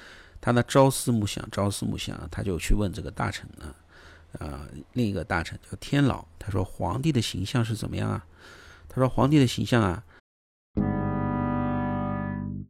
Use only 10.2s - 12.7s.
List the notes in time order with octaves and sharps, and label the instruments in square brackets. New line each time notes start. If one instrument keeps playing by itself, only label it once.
[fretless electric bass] G1 G#2 [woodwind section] G3 B3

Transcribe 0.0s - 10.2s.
他呢朝思暮想，朝思暮想，他就去问这个大臣啊，啊，另一个大臣叫天老，他说皇帝的形象是怎么样啊？他说皇帝的形象啊